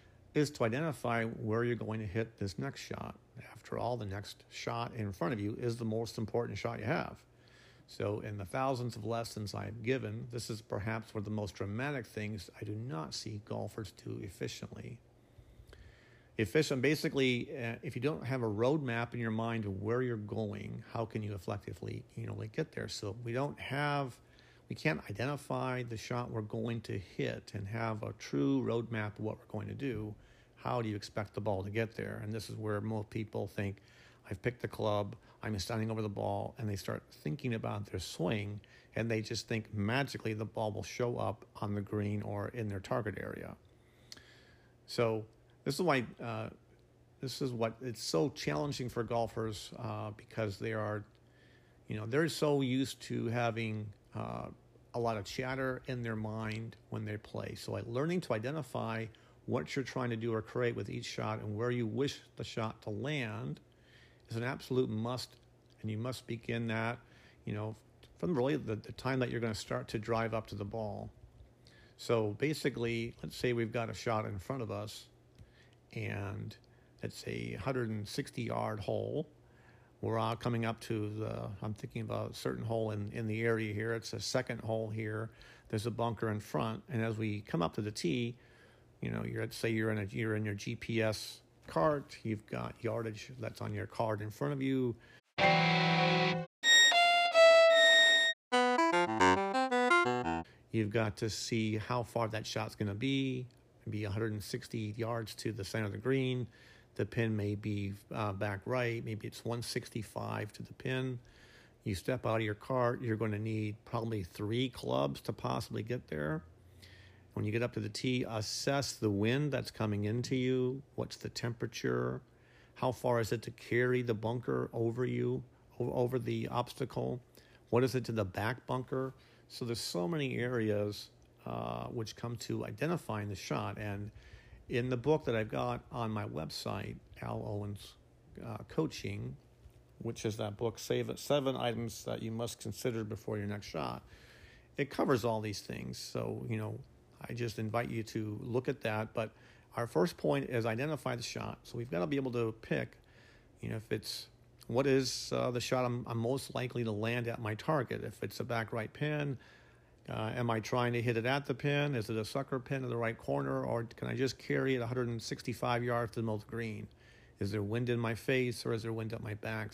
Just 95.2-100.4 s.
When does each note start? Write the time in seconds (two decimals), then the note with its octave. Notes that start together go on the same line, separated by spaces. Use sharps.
95.39 E3 F#3 E4 F#4 C5 D5 G5 C7
96.65 A#6
96.94 F5
97.33 E5
97.73 A#6
98.53 B3
98.78 E4
98.92 F3
99.07 A2
99.20 F#2
99.36 G3
99.53 C4
99.71 B3
99.90 F4
100.05 B2
100.23 E2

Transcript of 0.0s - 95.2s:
is to identify where you're going to hit this next shot. After all, the next shot in front of you is the most important shot you have. So, in the thousands of lessons I've given, this is perhaps one of the most dramatic things I do not see golfers do efficiently. Efficient, basically, uh, if you don't have a roadmap in your mind of where you're going, how can you effectively, you know, like get there? So we don't have, we can't identify the shot we're going to hit and have a true roadmap of what we're going to do. How do you expect the ball to get there? And this is where most people think, I've picked the club, I'm standing over the ball, and they start thinking about their swing, and they just think magically the ball will show up on the green or in their target area. So this is why uh, this is what it's so challenging for golfers uh, because they are, you know, they're so used to having uh, a lot of chatter in their mind when they play. So like learning to identify what you're trying to do or create with each shot and where you wish the shot to land is an absolute must, and you must begin that, you know, from really the, the time that you're going to start to drive up to the ball. So basically, let's say we've got a shot in front of us, and it's a 160 yard hole. We're all coming up to the, I'm thinking about a certain hole in, in the area here. It's a second hole here. There's a bunker in front. And as we come up to the tee, you know, you're, say you're in a, you're in your GPS cart, you've got yardage that's on your card in front of you.